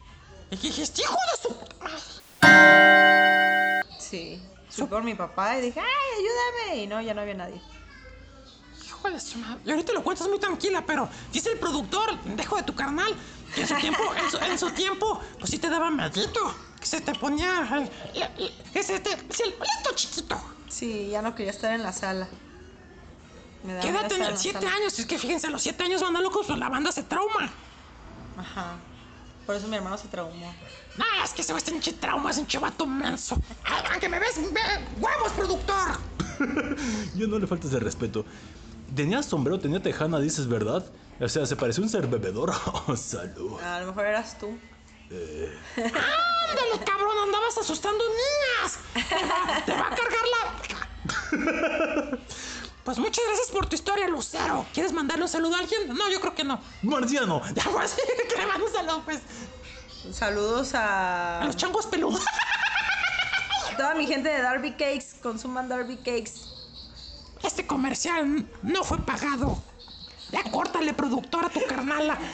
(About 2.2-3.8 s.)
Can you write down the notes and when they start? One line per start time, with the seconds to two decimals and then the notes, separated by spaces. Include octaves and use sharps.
2.43 G3 D#4 F4 F#5 G6 A#6 C7